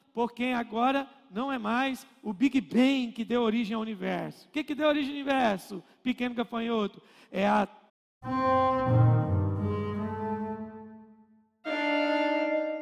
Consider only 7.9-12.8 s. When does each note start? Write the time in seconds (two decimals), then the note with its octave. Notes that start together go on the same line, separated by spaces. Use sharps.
8.25 C4
8.88 A#2 D#3
9.21 G2
9.58 G#3
9.99 A3
11.66 D4 D#4 D#5 F5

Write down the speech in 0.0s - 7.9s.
porque agora não é mais o Big Bang que deu origem ao universo. O que, que deu origem ao universo? Pequeno gafanhoto. É a